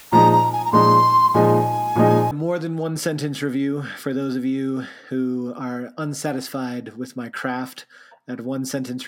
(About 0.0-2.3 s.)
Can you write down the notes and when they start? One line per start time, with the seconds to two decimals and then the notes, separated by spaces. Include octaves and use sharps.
0.12 A#2 F3 G#3 D#4 A#5
0.33 A#5
0.53 G#5
0.65 A#5
0.72 A#2 F3 G#3 D#4 C6
1.34 A#2 F3 G#3 D#4 G#5
1.96 A#2 F3 G#3 D#4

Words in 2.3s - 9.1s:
more than one sentence review, for those of you who are unsatisfied with my craft at one sentence